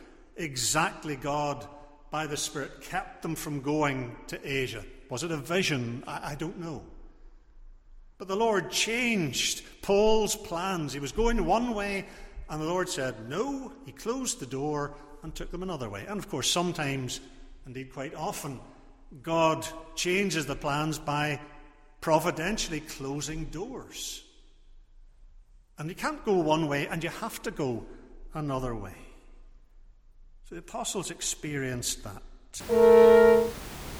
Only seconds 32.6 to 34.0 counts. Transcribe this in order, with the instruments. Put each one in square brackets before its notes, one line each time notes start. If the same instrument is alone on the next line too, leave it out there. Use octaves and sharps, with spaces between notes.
[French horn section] A3 A#4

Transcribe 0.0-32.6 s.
exactly God, by the Spirit, kept them from going to Asia. Was it a vision? I, I don't know. But the Lord changed Paul's plans. He was going one way, and the Lord said no. He closed the door and took them another way. And of course, sometimes, indeed quite often, God changes the plans by providentially closing doors. And you can't go one way and you have to go another way. So the apostles experienced that.